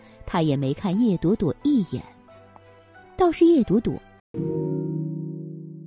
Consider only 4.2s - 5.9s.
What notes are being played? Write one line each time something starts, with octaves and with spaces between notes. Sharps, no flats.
D#3 F#3 C#4 E4 A#4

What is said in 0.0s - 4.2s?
他也没看叶朵朵一眼。倒是叶朵朵